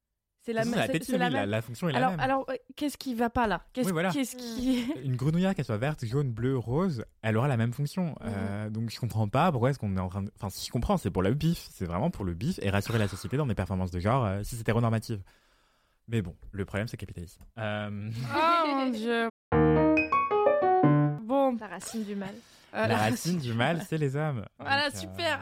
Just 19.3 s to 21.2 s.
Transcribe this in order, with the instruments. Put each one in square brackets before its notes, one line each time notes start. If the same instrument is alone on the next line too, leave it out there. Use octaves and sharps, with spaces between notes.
[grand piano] D#2
D#4
D#7
C#6
G#4
D5
F#4
D3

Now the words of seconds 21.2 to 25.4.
Bon, La racine du mal. Euh, la racine du mal, c'est les hommes. Voilà, Donc, euh, super.